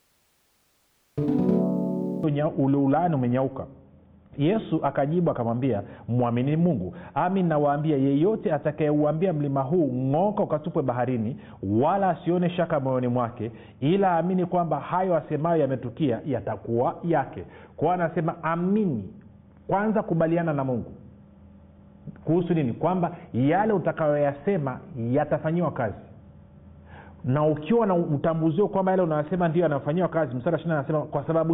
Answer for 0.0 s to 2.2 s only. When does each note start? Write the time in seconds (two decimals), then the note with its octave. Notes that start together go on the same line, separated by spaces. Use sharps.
1.18 D3
1.28 B3
1.38 F#3
1.49 A3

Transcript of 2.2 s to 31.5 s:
ulioulaani umenyauka. Yesu akajibu akamwambia mwamini mungu. Ami nawaambia yeyote atakayeuambia mlima huu ng'oka ukatupwe baharini wala asione shaka moyoni mwake ila aamini kwamba hayo asemayo yametukia yatakuwa yake. Kwao anasema amini. Kwanza kubaliana na mungu kuhusu nini? Kwamba yale utakayoyasema yatafanyiwa kazi. Na ukiwa na utambuzio kwamba yale unayosema ndio yanafanyiwa kazi mstari wa anasema kwa sababu